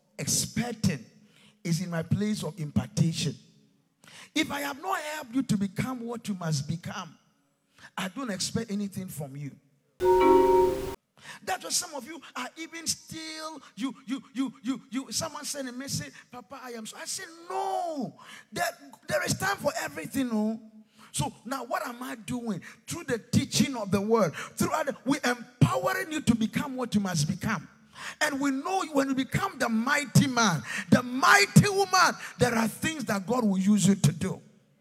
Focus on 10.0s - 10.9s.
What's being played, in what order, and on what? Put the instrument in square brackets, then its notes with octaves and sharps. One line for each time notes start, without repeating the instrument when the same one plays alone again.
[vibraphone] F#4 C5 A#5
[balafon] C#4 E4 G4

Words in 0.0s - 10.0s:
expecting is in my place of impartation. If I have not helped you to become what you must become, I don't expect anything from you.